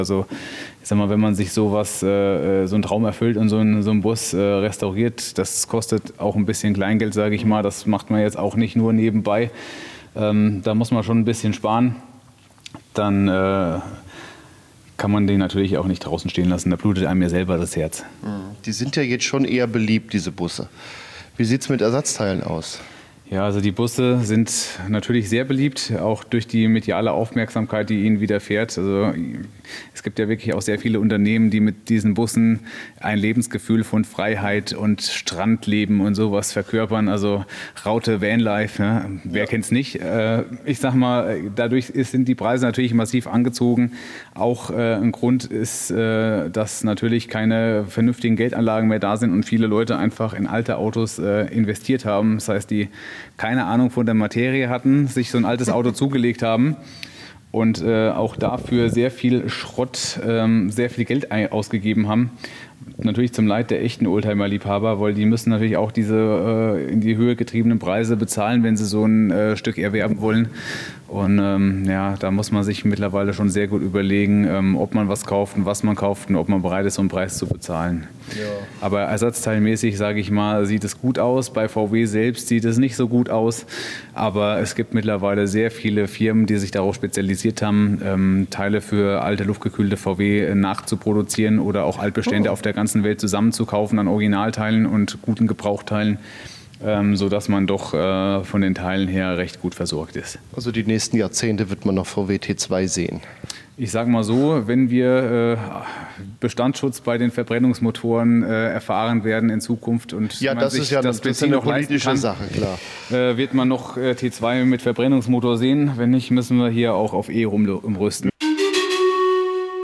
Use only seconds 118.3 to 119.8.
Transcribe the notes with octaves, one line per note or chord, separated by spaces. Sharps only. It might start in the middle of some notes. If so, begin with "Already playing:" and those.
D#4
G4
F#4
F#4